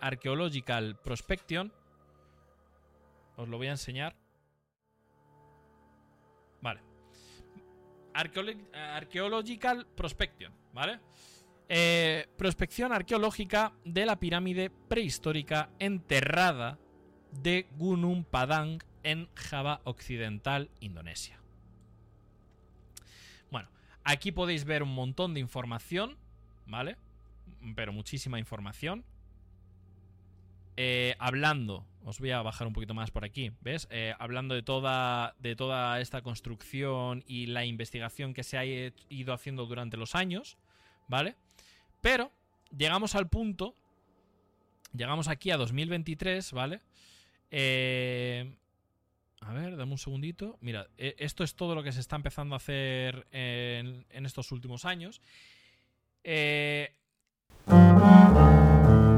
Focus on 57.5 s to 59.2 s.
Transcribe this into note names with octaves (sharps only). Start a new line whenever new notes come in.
G2 F3
F#3 G#3
D2 D#3
A2